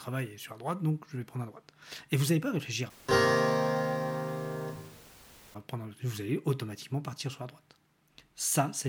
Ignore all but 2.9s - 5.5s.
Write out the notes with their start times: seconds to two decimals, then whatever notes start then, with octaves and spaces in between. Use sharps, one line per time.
3.09 C3 D#3 A#3